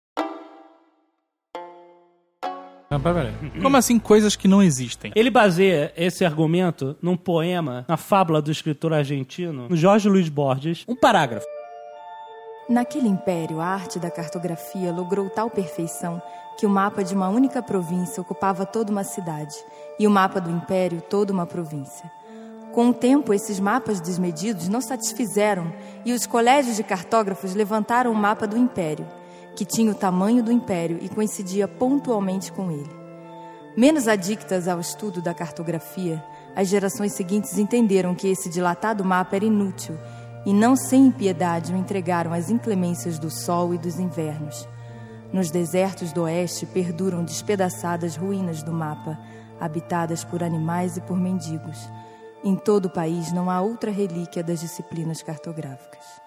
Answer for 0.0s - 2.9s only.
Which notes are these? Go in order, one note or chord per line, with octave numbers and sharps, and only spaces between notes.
D#4 E4 G4
F3
F#3 C#4 F#4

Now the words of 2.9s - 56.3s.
Pera. Como assim coisas que não existem? ele baseia esse argumento num poema, na fábula do escritor argentino, no Jorge Luiz Borges, um parágrafo. Naquele império, a arte da cartografia logrou tal perfeição que o mapa de uma única província ocupava toda uma cidade e o mapa do império toda uma província. Com o tempo, esses mapas desmedidos não satisfizeram e os colégios de cartógrafos levantaram o mapa do império, que tinha o tamanho do império e coincidia pontualmente com ele. Menos adictas ao estudo da cartografia, as gerações seguintes entenderam que esse dilatado mapa era inútil e não sem impiedade o entregaram às inclemências do sol e dos invernos. Nos desertos do oeste perduram despedaçadas ruínas do mapa, habitadas por animais e por mendigos. Em todo o país não há outra relíquia das disciplinas cartográficas.